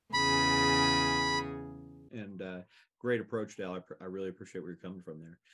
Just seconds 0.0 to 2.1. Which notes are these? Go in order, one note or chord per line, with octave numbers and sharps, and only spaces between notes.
E2 C#3 G#4 B5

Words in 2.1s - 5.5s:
And uh, great approach, Dale. I, pr- I really appreciate where you're coming from there.